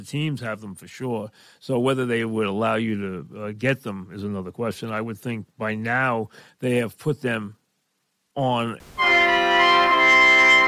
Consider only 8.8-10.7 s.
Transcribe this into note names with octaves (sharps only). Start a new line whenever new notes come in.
G3 C4 F4 C6
B5
C6
G3 C4 E4 C6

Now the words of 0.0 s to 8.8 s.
teams have them for sure. So whether they would allow you to uh, get them is another question. I would think by now they have put them on